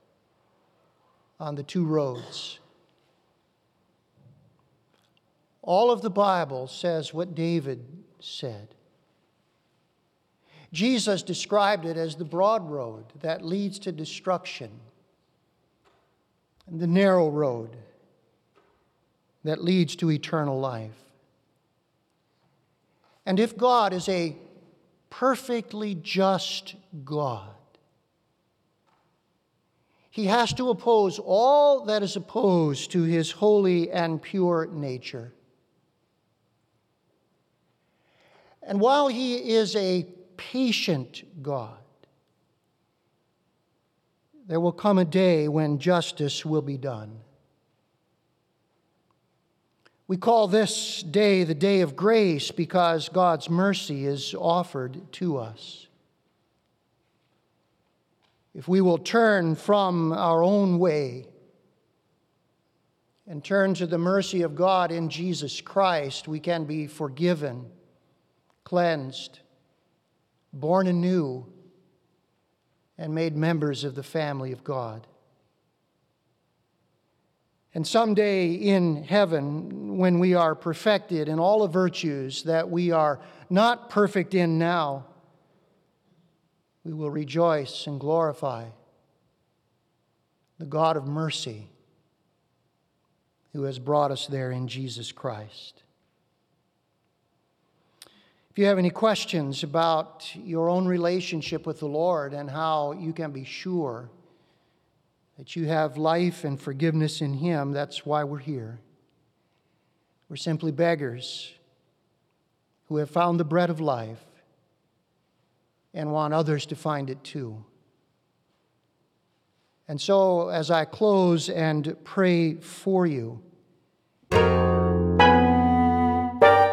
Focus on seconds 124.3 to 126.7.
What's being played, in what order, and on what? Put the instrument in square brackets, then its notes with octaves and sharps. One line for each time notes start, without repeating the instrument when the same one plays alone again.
[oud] F2 D#4 A#4 [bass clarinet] F#4
[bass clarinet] B3 [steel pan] B4 G#5 B5
[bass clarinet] G2 [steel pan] A#4 D5 [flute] G5